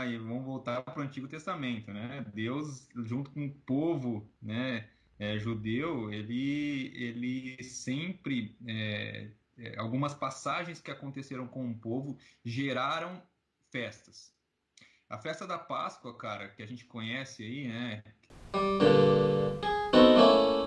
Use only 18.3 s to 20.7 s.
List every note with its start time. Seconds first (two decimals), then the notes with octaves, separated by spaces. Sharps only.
18.54 G3
18.80 G2 A#2 D3
19.63 G#4
19.93 B3 C4 D#4 F#4 A4
20.16 A3 A#3 C#4 E4